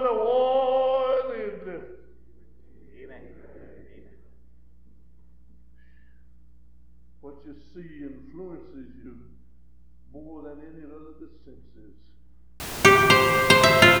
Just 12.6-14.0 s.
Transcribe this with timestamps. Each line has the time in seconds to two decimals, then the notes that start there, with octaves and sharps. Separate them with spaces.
12.85 G4
13.10 C5
13.50 C5
13.63 E5
13.82 F4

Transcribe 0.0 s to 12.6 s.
the war is ended. Amen. Amen. What you see influences you more than any other of the senses.